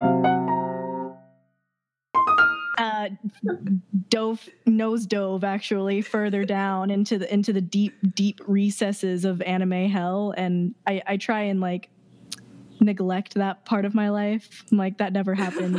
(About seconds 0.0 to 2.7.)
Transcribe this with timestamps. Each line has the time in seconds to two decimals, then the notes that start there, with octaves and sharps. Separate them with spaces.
0.01 C3 F5
0.04 F#3
0.24 F#5
0.48 A#5
2.15 C6
2.27 D#6
2.38 F6